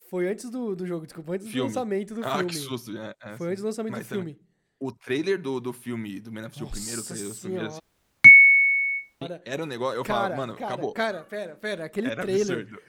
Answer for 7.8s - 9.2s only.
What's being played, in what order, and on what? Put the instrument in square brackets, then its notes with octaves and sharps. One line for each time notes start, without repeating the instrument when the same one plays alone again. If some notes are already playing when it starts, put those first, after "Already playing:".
[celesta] C#7